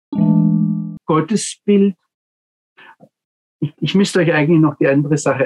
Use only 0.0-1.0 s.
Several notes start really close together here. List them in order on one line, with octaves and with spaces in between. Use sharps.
D4 G#3 E3 A3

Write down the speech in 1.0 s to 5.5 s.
Gottesbild ich, ich müsste euch eigentlich noch die andere Sache